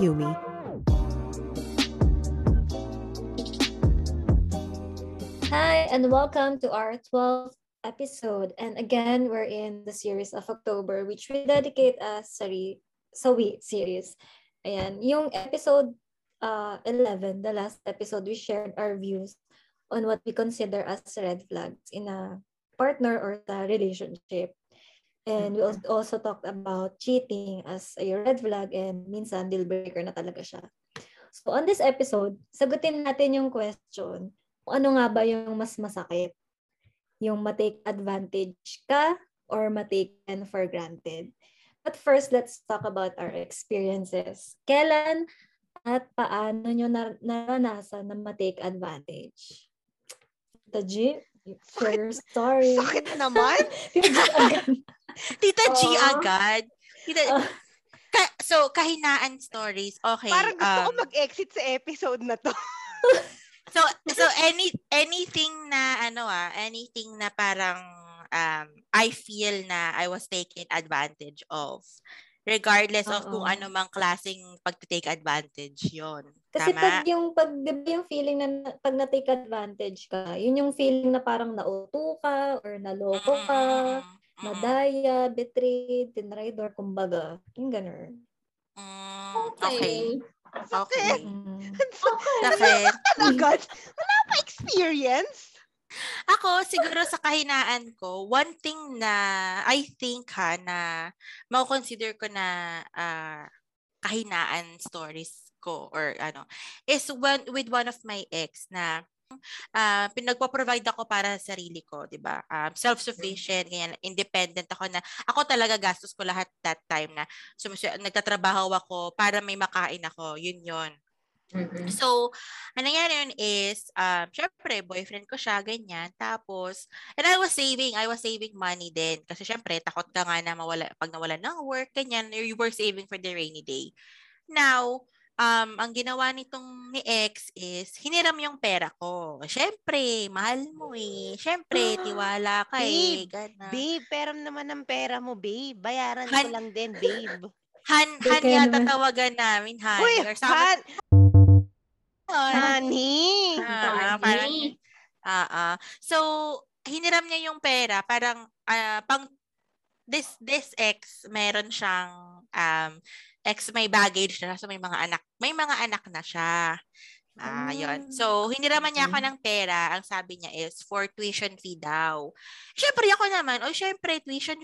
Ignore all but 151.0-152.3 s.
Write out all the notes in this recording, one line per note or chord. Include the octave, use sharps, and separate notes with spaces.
G2
G2
G2